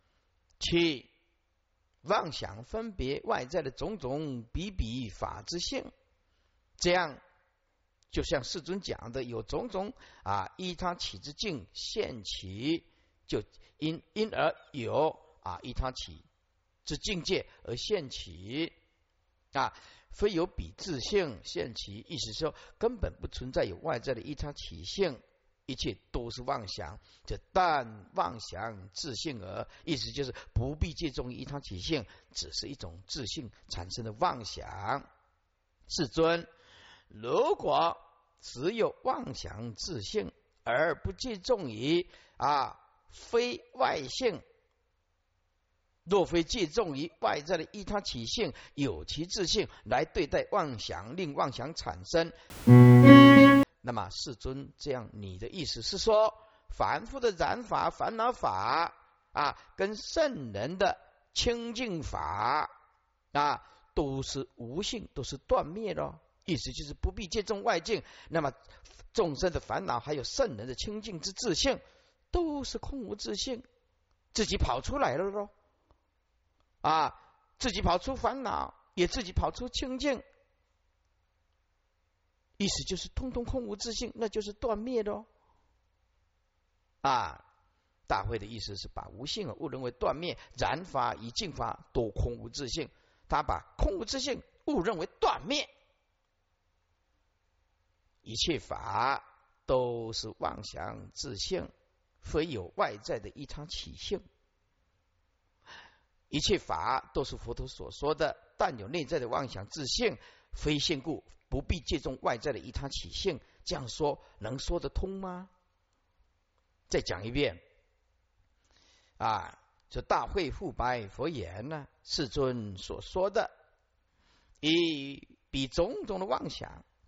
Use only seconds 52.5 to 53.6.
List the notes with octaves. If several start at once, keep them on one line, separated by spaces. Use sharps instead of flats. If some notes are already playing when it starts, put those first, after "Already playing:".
B2
C#4